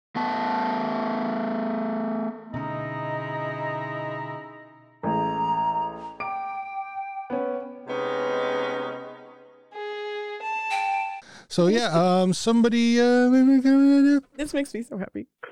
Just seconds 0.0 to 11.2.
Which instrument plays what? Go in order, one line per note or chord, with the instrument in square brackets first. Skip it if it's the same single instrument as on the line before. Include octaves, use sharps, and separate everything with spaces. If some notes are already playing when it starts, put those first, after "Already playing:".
[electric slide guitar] A3 B3 A5
[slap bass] B2 D3 C#4 [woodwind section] G#3 E4 A#5 [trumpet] D#4
[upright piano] A1 G#3 [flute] A#5
[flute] G5 [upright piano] D6 D7
[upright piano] B3 C#4
[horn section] C3 G#3 B3 C#4 D#4
[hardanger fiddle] G#4
A5
[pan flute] G5